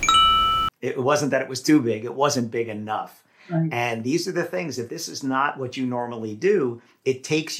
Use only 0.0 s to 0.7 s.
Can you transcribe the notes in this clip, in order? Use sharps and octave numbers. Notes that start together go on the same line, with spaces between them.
D7
E6
F#7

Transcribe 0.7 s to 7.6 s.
It wasn't that it was too big, it wasn't big enough. Right. And these are the things, if this is not what you normally do, it takes